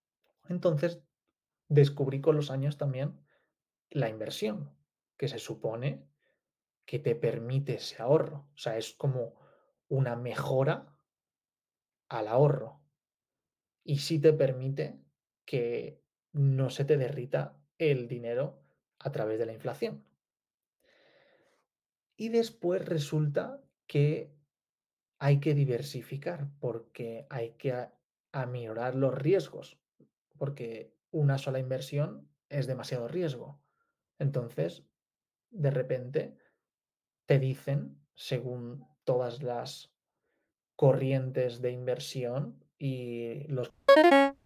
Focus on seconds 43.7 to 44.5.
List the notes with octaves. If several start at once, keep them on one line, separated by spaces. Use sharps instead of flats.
C#5
D#4
F4
C#4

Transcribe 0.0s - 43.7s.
Entonces, descubrí con los años también la inversión, que se supone que te permite ese ahorro. O sea, es como una mejora al ahorro. Y sí te permite que no se te derrita el dinero a través de la inflación. Y después resulta que hay que diversificar porque hay que aminorar los riesgos, porque una sola inversión es demasiado riesgo. Entonces, de repente, te dicen, según todas las corrientes de inversión y los